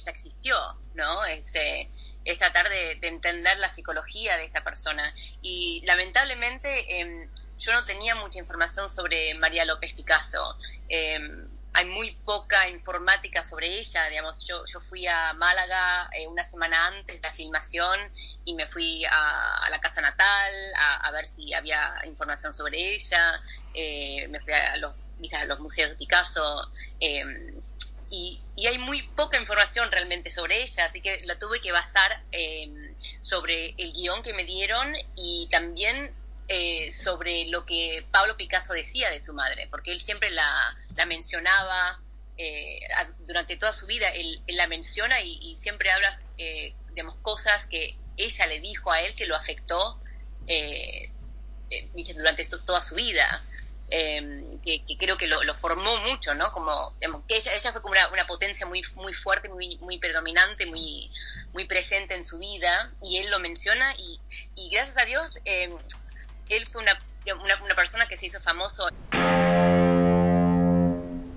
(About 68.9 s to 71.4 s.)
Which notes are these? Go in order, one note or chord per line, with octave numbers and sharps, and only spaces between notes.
C2 F2